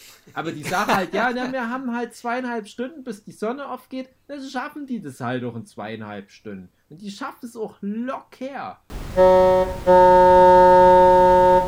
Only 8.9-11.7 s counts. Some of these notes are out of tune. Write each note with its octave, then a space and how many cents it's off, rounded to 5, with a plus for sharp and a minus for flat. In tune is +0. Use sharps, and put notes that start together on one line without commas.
F#3 +0
F#3 -30